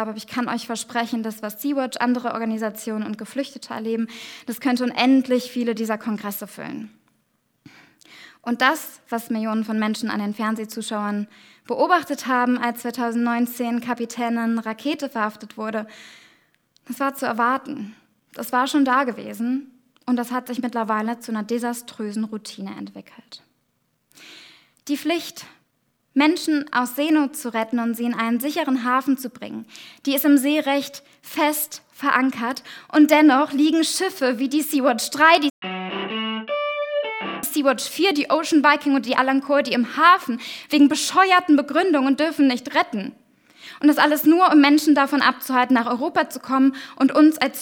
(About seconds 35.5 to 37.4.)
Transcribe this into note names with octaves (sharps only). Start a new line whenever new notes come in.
F#3
E3 G3
A3
D5
A4
G2 E3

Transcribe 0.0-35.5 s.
habe, aber ich kann euch versprechen, dass was Sea-Watch, andere Organisationen und Geflüchtete erleben, das könnte unendlich viele dieser Kongresse füllen. Und das, was Millionen von Menschen an den Fernsehzuschauern beobachtet haben, als 2019 Kapitänin Rakete verhaftet wurde, das war zu erwarten. Das war schon da gewesen und das hat sich mittlerweile zu einer desaströsen Routine entwickelt. Die Pflicht Menschen aus Seenot zu retten und sie in einen sicheren Hafen zu bringen. Die ist im Seerecht fest verankert und dennoch liegen Schiffe wie die Sea-Watch 3, die